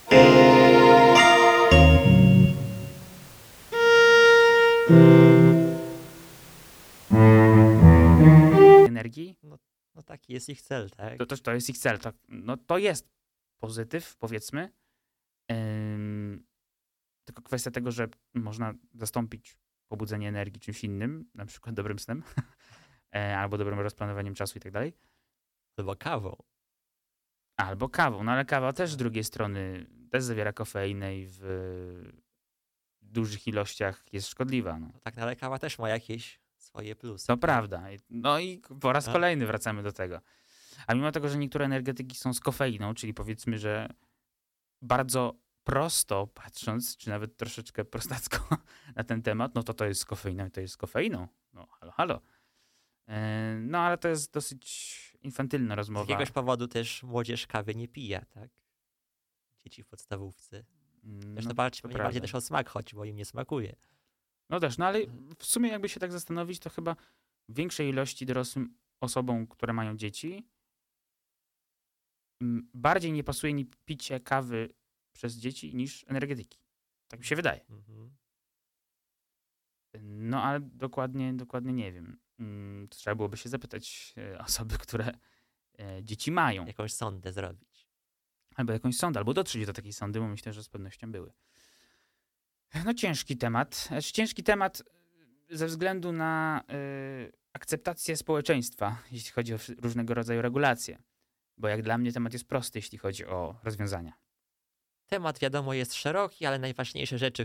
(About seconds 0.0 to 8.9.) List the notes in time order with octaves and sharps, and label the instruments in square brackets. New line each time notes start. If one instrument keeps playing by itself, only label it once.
[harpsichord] D2 G#2 C3 [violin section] F4 A#4 [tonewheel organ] G#4
[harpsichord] D5 F5 A#5 [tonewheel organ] E5 D#6
[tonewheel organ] D#2 D#3 C4 [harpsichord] C#5
[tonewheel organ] A2 C#3 F#3
[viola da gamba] A#4
[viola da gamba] C3 [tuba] E3
[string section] A2
E2
D#3
G4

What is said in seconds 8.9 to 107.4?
energii, No taki jest ich cel, tak? to, to, to jest ich cel. To, no, to jest pozytyw, powiedzmy. Ym, tylko kwestia tego, że można zastąpić pobudzenie energii czymś innym, na przykład dobrym snem, e, albo dobrym rozplanowaniem czasu i tak dalej. Albo kawą. Albo kawą, no ale kawa też z drugiej strony też zawiera kofeinę i w dużych ilościach jest szkodliwa. No. No tak, no ale kawa też ma jakieś swoje plusy. To prawda. I- No i po raz A. kolejny wracamy do tego. A mimo tego, że niektóre energetyki są z kofeiną, czyli powiedzmy, że bardzo prosto patrząc, czy nawet troszeczkę prostacko na ten temat, no to to jest z kofeiną i to jest z kofeiną. No halo, halo. E, No ale to jest dosyć infantylna Z rozmowa. jakiegoś powodu też młodzież kawy nie pije, tak? Dzieci w podstawówce. Mm, Też no, bardziej, bardziej prawda. też o smak chodzi, bo im nie smakuje. No też, no ale w sumie jakby się tak zastanowić, to chyba w większej ilości dorosłym osobom, które mają dzieci, bardziej nie pasuje ni picie kawy przez dzieci niż energetyki. Tak mi się wydaje. Mhm. No ale dokładnie, dokładnie nie wiem. Mm, To trzeba byłoby się zapytać e, osoby, które e, dzieci mają. Jakąś sondę zrobić. Albo jakąś sondę, albo dotrzeć do takiej sondy, bo myślę, że z pewnością były. No ciężki temat. Znaczy, ciężki temat ze względu na y, akceptację społeczeństwa, jeśli chodzi o różnego rodzaju regulacje. Bo jak dla mnie temat jest prosty, jeśli chodzi o rozwiązania. Temat wiadomo jest szeroki, ale najważniejsze rzeczy